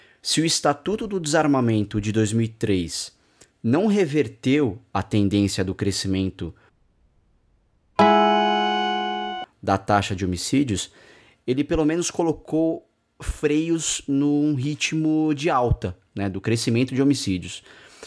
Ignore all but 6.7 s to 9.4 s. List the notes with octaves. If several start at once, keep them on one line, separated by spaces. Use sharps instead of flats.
G#3 E4 F4 E5 F#5 G#5